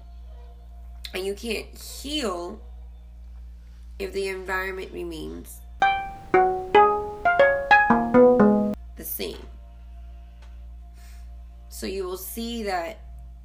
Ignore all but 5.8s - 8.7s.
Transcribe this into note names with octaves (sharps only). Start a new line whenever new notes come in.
G5
F#4
G#4
F5
C#5
G#5
A#3
B3
G#3